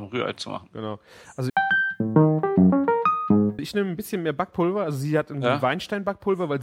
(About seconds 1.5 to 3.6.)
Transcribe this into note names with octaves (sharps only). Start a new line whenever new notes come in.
G5
G6
A2
D#3
G4
F#2
C#4
A#4
D#6
G#2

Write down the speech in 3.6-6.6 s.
ich nehme ein bisschen mehr Backpulver. Also sie hat irgendwie Ja. Weinstein-Backpulver, weil